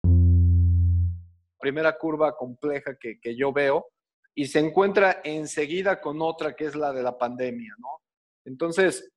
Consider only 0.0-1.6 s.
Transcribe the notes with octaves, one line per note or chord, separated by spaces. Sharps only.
F2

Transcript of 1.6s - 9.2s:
primera curva compleja que, yo veo, y se encuentra enseguida con otra que es la de la pandemia, ¿no? Entonces,